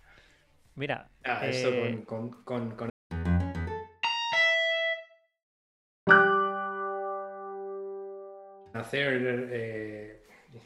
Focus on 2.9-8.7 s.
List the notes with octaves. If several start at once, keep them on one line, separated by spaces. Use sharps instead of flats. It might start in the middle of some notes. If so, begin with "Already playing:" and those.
E2
F2
C#4
E2
A4
A#5
E5
G3 D6 F#6